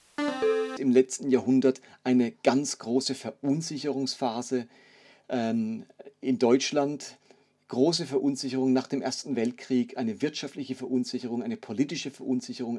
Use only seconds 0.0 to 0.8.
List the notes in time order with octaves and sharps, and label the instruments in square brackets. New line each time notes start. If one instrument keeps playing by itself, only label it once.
[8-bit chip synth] D4
C4
[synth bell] A4